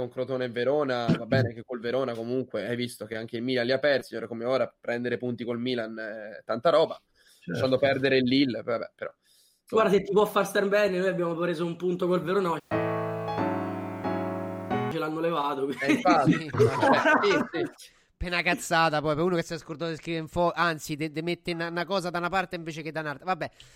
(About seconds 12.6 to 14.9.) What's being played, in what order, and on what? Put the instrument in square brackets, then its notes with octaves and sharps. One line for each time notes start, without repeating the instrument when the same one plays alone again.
[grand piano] A2 E3 A3 D#5
G#5
G#2 F#3 C#4 E4 A5
G#2 F#3 C#4 E4 G#5
B2 G#3 F#5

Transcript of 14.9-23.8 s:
ce l'hanno levato. quindi- Eh, infatti, Sì, eh, sì, sì. Appena cazzata poi per uno che si è scordato di scrivere in fo- anzi de, de mette una, una cosa da una parte invece che da un'altra vabbè